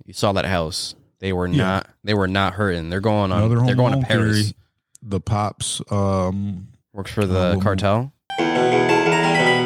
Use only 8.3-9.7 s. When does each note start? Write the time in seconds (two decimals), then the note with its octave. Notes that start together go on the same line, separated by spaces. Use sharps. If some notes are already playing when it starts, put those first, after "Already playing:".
Already playing: G5
8.39 E2
8.55 B2
8.72 E2
8.89 E2 A5
9.06 E2
9.12 A#5
9.23 G3
9.35 B5
9.39 B2
9.47 B5